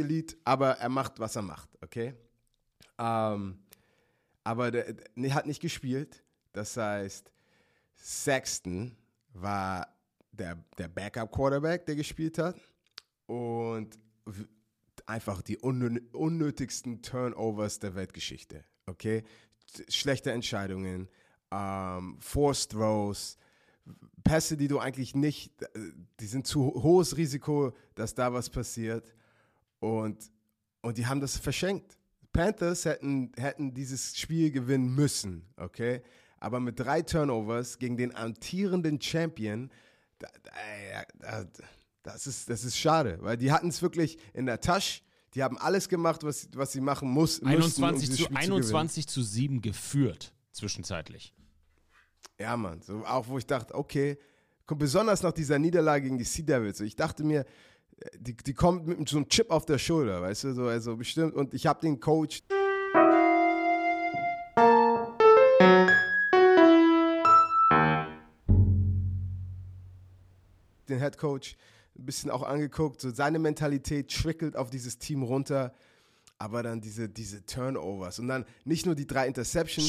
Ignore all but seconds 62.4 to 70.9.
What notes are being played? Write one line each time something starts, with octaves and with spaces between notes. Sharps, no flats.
G4
E4 F#4 D#5
F5
A#3 A5
A4
C5
F#3
G#6
F#4
E4
E6
D#2
F#1 G#2